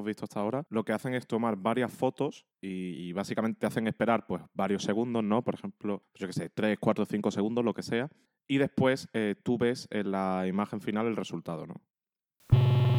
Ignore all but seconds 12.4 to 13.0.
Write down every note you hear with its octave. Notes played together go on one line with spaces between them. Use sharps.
A2 C3